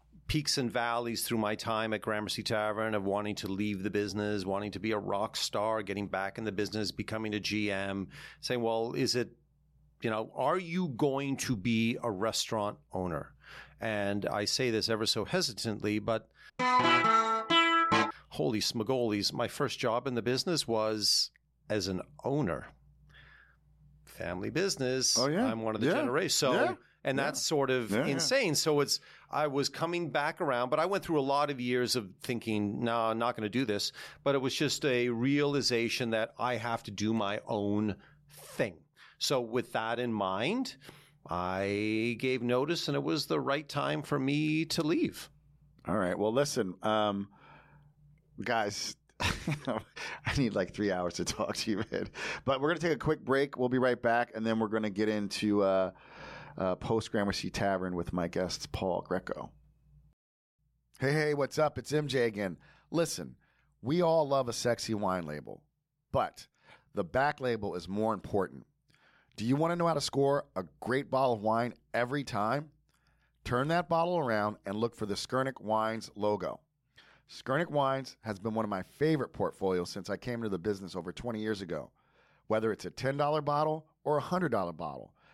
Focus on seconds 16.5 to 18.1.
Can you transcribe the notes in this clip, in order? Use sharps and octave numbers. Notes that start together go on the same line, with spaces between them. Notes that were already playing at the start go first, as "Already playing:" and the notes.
B3
A#2 E4
A3
E4
G#2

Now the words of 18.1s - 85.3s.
holy smagoles, my first job in the business was as an owner. Family business. Oh, yeah. I'm one of the Yeah. generation. So, Yeah. And that's sort of Yeah, yeah. insane. So it's, I was coming back around, but I went through a lot of years of thinking, no, I'm not going to do this. But it was just a realization that I have to do my own thing. So with that in mind, I gave notice and it was the right time for me to leave. All right. Well, listen, um, guys. I need like three hours to talk to you, man. But we're going to take a quick break. We'll be right back, and then we're going to get into uh, uh, post Gramercy Tavern with my guests, Paul Greico. Hey, hey, what's up? It's MJ again. Listen, we all love a sexy wine label, but the back label is more important. Do you want to know how to score a great bottle of wine every time? Turn that bottle around and look for the Skurnik Wines logo. Skurnik Wines has been one of my favorite portfolios since I came into the business over 20 years ago. Whether it's a $10 bottle or a $100 bottle,